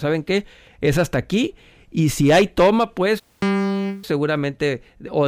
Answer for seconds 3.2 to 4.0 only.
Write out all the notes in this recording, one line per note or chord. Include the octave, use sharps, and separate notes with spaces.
G3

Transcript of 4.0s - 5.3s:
seguramente, o